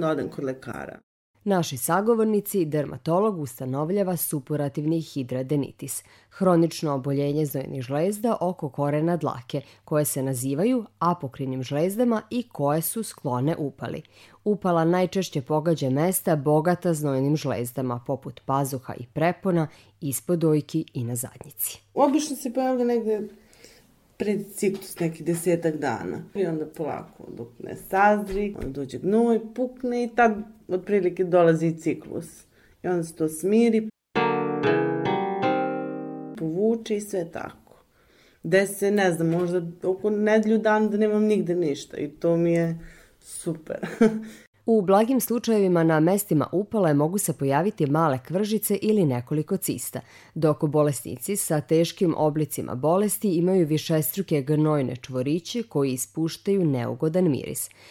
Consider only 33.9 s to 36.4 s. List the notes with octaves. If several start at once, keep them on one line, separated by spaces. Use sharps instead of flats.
D3 F#3 A#3
C#3 E3
F#3 G3
D#3 C4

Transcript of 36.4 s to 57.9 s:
povuče i sve tako. Gde se, ne znam, možda oko nedelju dan da nemam nigde ništa i to mi je super. U blagim slučajevima na mestima upale mogu se pojaviti male kvržice ili nekoliko cista, dok bolesnici sa teškim oblicima bolesti imaju višestruke gnojne čvoriće koji ispuštaju neugodan miris.